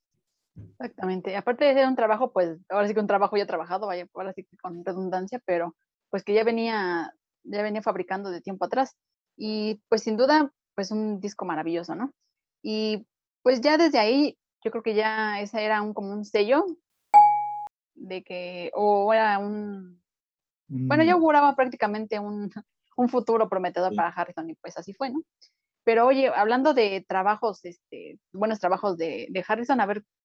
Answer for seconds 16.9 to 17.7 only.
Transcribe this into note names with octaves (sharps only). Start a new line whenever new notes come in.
G#5